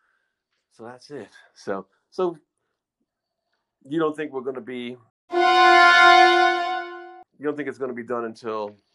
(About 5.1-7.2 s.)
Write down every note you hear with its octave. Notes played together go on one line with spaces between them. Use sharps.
F4 F#5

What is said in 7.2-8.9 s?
You don't think it's going to be done until